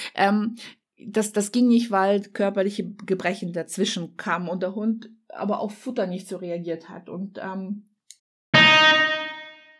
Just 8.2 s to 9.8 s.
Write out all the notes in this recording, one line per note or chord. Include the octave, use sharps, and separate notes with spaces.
D#4